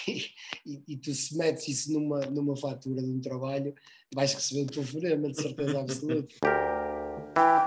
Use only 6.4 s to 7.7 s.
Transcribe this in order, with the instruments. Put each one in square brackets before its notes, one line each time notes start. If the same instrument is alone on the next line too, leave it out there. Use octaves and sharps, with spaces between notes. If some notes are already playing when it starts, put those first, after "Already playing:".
[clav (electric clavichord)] D2 G4 A#4
[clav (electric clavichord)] E3 [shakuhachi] G5